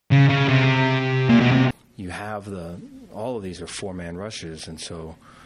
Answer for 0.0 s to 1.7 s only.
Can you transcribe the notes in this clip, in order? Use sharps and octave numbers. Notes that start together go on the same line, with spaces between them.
C#3
C#3
C3
A#2
B2
C3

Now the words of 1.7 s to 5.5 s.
you have the all of these are four man rushes, and so